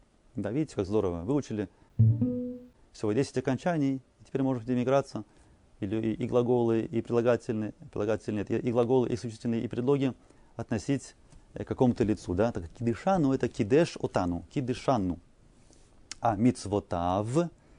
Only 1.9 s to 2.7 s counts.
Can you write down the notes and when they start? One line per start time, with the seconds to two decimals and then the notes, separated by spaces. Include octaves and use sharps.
1.99 A2
2.10 D4
2.21 B3